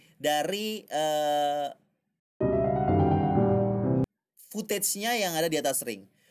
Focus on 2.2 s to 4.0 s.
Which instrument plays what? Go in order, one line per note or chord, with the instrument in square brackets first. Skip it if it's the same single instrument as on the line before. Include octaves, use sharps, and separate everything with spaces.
[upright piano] C#2 B2 G3 D#5
E5
F5
F#5
G1 F#2 D#3 G3 F5
G5
G5
F#5
A#1 A#2 G3
C3 E3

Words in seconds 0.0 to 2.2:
dari uh,